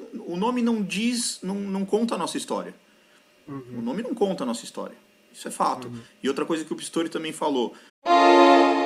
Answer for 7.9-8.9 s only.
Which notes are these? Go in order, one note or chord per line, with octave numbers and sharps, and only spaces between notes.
C#4 F4 A4 A#4 D#5 A5